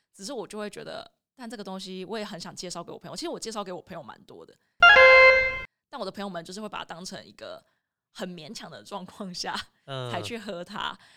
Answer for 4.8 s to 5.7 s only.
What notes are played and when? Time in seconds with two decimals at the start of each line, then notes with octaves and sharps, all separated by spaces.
4.83 F5
4.89 G#5
4.96 C5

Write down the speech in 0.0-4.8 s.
只是我就会觉得，但这个东西我也很想介绍给我朋友。其实我介绍给我朋友蛮多的，